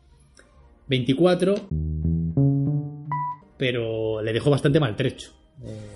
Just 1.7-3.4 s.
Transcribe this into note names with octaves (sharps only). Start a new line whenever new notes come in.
D#2
E2
C#3
D3
B5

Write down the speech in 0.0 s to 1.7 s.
1924,